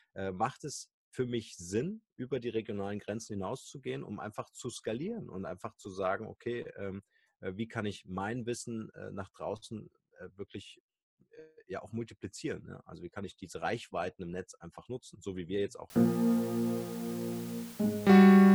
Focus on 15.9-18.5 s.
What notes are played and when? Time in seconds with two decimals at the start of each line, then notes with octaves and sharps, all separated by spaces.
15.95 A#2 F3 A#3
17.79 G#2 G#3
18.07 G3 F#4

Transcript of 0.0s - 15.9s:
äh, macht es für mich Sinn, über die regionalen Grenzen hinauszugehen, um einfach zu skalieren und einfach zu sagen, okay, ähm, äh, wie kann ich mein Wissen äh, nach draußen äh, wirklich ja auch multiplizieren. Ja? Also wie kann ich diese Reichweiten im Netz einfach nutzen, so wie wir jetzt auch